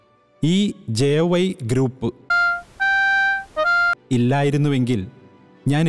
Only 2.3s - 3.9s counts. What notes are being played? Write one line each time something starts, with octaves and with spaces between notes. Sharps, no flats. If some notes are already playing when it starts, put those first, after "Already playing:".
Already playing: F5
G5
D#5
F5